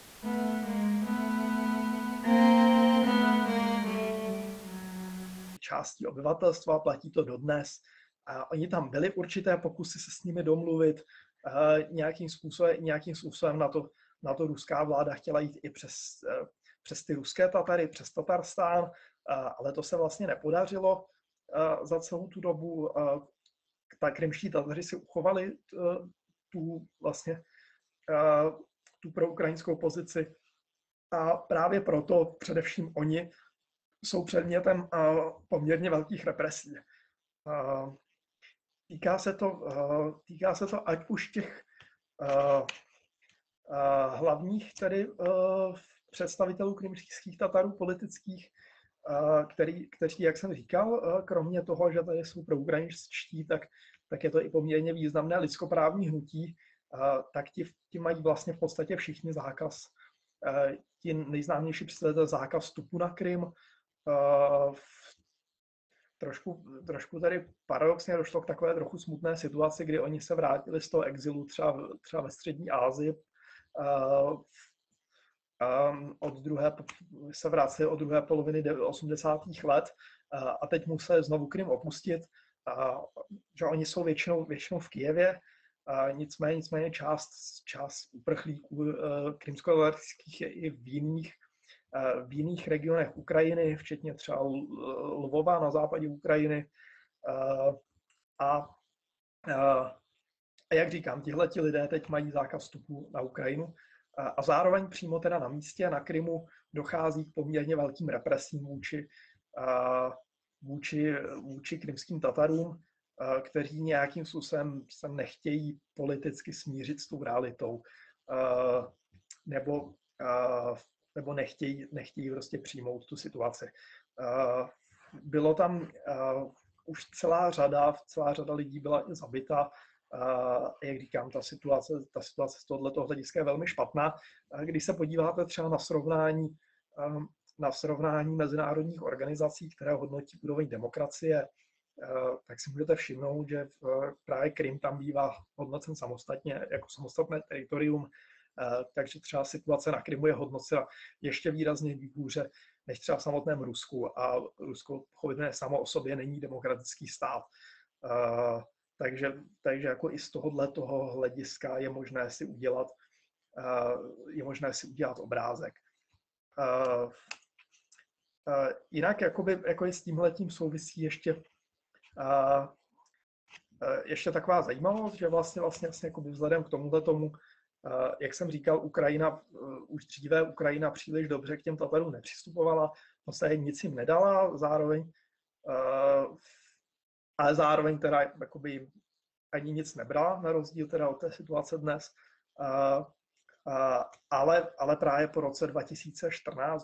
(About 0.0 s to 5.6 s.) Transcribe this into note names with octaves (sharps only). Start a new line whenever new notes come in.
A3 B3
G#3 A#3
A3 B3
A#3 C4
A3 B3
G#3 A#3
G3 A3
G3
F#3